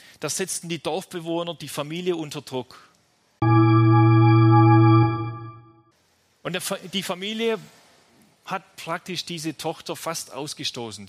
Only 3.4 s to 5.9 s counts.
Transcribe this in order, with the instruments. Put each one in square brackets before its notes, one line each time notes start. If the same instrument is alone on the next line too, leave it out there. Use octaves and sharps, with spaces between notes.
[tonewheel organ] A#2 E4 G#5 D6